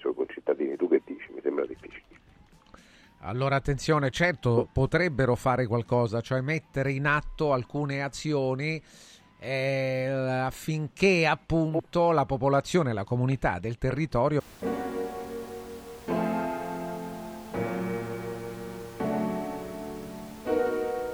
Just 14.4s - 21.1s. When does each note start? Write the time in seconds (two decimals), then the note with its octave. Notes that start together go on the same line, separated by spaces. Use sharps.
14.62 G3 A#3 C#4 F#4
16.08 F3 A3 C4 F4 G#4
17.54 A#2 F#3 A#3
19.00 C#3 F#3 A3 D4 F#4
20.45 B3 D#4 F#4 A#4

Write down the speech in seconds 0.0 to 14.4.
i suoi concittadini. Tu che dici? Mi sembra difficile. Allora attenzione, certo potrebbero fare qualcosa, cioè mettere in atto alcune azioni eh, affinché appunto la popolazione, la comunità del territorio